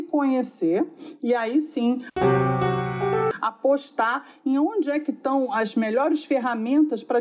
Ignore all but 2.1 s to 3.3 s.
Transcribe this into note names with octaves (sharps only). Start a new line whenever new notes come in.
F#4
C3 F#3 G4
F#4
G4
A4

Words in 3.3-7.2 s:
apostar em onde é que estão as melhores ferramentas para